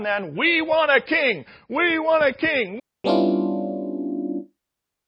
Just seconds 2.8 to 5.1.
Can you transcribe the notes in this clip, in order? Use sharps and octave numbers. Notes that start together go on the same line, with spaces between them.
G3 B3 C#4 D4 E4 F4